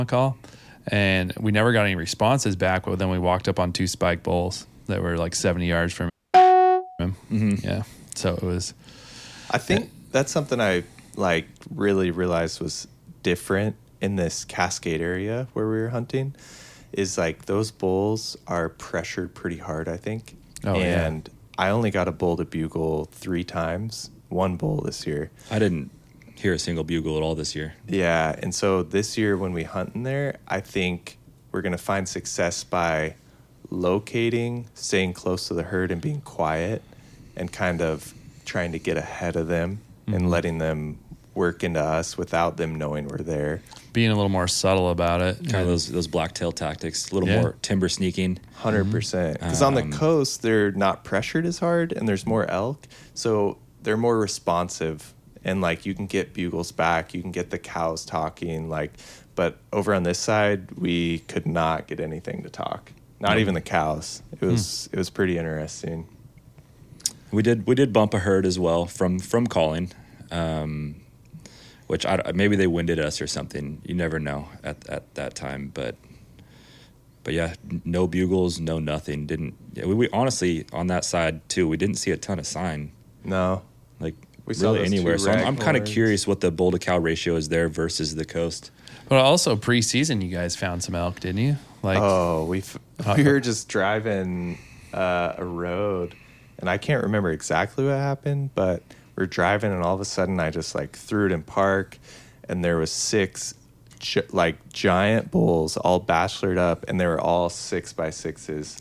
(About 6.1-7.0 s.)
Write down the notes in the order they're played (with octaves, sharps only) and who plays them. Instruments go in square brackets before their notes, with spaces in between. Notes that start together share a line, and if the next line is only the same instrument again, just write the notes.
[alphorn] F#4 [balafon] F#5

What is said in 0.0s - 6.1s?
call, and we never got any responses back. But then we walked up on two spike bulls that were like seventy yards from